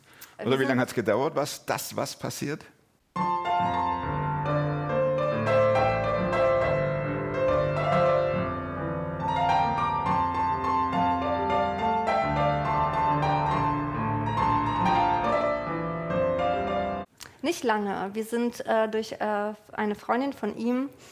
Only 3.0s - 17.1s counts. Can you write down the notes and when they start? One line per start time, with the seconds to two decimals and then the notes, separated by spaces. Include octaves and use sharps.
3.16 F3 A5 C6
3.45 F5 A5
3.60 F2
3.65 A#5
3.74 A5 C6
4.02 G1
4.45 D3 D5
4.89 A#3 C5
5.18 D5
5.31 A2
5.46 C5 E5
5.75 A1 E5 G5
6.04 D5
6.18 F3
6.32 C5 E5
6.61 G1 C5 E5
7.04 G2
7.34 C5
7.47 G1 D5
7.77 E5
7.84 F5
7.91 F3 C5 E5
8.06 D5
8.33 F2
8.77 E3
9.20 F2 A5
9.28 A#5
9.36 F5 A5
9.49 G5 A#5
9.64 A#3
9.77 A#5 D6
10.06 F2 A5 C6
10.34 A5 C6
10.49 C3
10.64 A5 C6
10.92 F2 F5 A5
11.21 D5 F5
11.36 G3
11.50 D5 F5
11.78 A3 F5 A5
12.07 E5 G5
12.21 D2
12.36 D5 F5
12.65 E1 A5 C6
12.93 A5 C6
13.08 D3
13.22 G5 A#5
13.46 A#5
13.51 A#1 A5 C6
13.94 A2
14.26 A#5
14.37 A#1 A5 C6
14.66 A#5
14.76 A5
14.81 F3 G5 A#5
14.95 F5 A5
15.23 A#3 D5
15.32 E5
15.41 D5
15.67 E3
16.10 F2 C5
16.39 D5 F5
16.53 G3
16.67 D5 F5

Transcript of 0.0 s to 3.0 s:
Wir Oder wie sind- lange hat es gedauert, was das, was passiert?